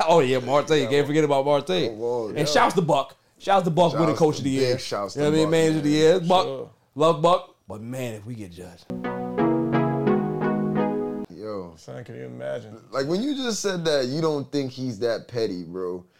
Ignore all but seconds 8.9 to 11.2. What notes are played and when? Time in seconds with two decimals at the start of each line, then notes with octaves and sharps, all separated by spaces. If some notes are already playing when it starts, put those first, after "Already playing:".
Already playing: B2 F#3 B3
9.04 B2 F#3 B3
9.38 C#3 E3 A#3 E4 G#4
9.73 C#3 E3 A#3 E4 G#4
10.06 D#3 G#3 B3 F#4
10.41 D#3 G#3 B3 F#4
10.75 G#3 B3 D#4 G#4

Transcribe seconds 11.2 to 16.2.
Yo, Son, can you imagine? like when you just said that you don't think he's that petty, bro.